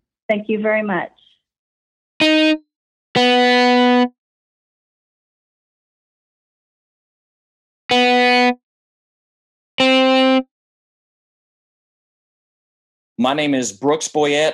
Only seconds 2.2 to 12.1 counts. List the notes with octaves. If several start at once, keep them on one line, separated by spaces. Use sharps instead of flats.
D#4
B3
B3
C4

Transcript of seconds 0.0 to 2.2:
Thank you very much.